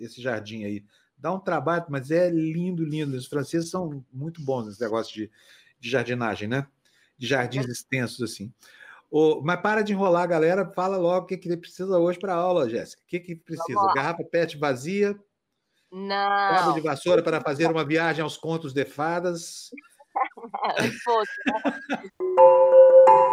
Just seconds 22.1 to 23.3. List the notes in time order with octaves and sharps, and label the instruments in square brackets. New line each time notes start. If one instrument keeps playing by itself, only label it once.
[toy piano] F#4
C5 A5 B5
C5
C5
C5
G4 A5 B5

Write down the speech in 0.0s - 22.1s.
esse jardim aí. Dá um trabalho, mas é lindo, lindo. Os franceses são muito bons nesse negócio de, de jardinagem, né? De jardins extensos assim. O, mas para de enrolar, galera. Fala logo o que, que precisa hoje para a aula, Jéssica. O que, que precisa? Garrafa PET vazia? Não. Cabo de vassoura para fazer uma viagem aos contos de fadas? Pô,